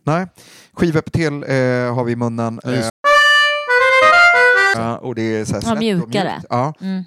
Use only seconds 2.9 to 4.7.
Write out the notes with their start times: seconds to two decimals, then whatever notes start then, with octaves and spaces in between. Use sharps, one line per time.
3.05 D5
3.69 B4
3.80 C5
3.91 C5
4.01 D#5
4.12 F5
4.35 B4
4.56 G4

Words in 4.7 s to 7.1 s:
eh, och det är så här Ja, mjukare. mjukt. Ja. Mm.